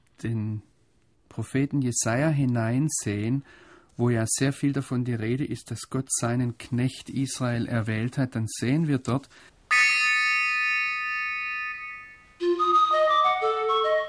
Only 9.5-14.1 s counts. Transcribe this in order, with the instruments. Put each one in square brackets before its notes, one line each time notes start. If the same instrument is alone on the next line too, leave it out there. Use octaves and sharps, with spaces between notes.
[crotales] D#6 A6 B6 C#7 D#7
[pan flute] F4
D#6
D#6
D#5
D6
F#5
A4
C#6
D#5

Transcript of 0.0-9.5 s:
den Propheten Jesaja hineinsehen, wo ja sehr viel davon die Rede ist, dass Gott seinen Knecht Israel erwählt hat, dann sehen wir dort,